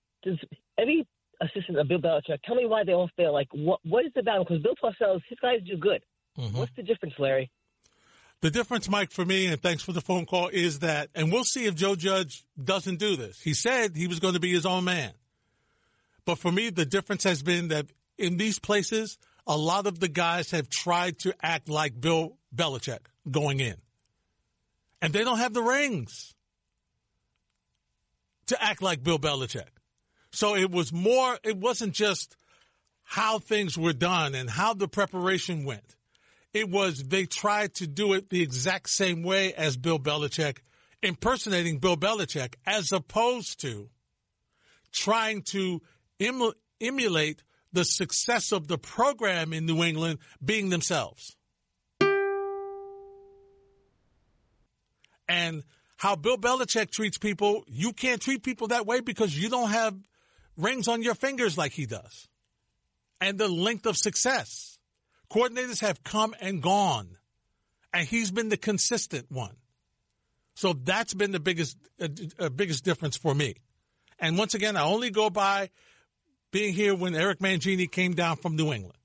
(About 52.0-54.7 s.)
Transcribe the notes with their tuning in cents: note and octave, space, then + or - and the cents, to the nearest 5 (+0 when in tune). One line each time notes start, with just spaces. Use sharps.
G4 +15